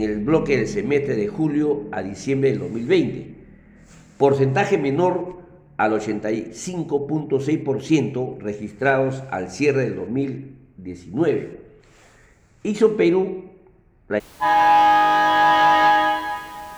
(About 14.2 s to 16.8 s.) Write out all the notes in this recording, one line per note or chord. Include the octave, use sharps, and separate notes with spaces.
D#4 G#5 B5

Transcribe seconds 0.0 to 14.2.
el bloque del semestre de julio a diciembre del 2020, porcentaje menor al 85.6% registrados al cierre del 2019. Hizo Perú, la